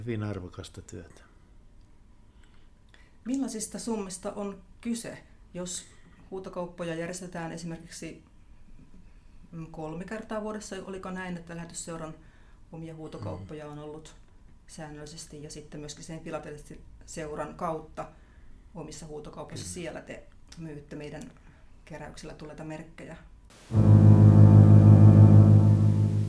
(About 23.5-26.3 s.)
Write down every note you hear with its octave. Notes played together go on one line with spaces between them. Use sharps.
G#1 A2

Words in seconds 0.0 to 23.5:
hyvin arvokasta työtä. Millaisista summista on kyse, jos huutokauppoja järjestetään esimerkiksi kolme kertaa vuodessa? Oliko näin, että lähetysseuran omia huutokauppoja on ollut säännöllisesti ja sitten myöskin sen seuran kautta omissa huutokaupoissa siellä te myytte meidän keräyksellä tulleita merkkejä.